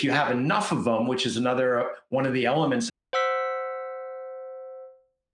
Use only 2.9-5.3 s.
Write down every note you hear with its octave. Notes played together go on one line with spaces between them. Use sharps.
C5 F#5 E6 B6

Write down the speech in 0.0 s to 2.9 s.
you have enough of them, which is another uh, one of the elements